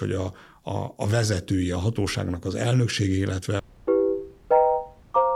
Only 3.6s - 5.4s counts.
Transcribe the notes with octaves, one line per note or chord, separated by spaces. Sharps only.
E4 G4 B4
B4 D#5 G5 A#5
C5 F5 A#5 D6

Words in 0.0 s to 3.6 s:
hogy a, a, a vezetői, a hatóságnak az elnöksége, illetve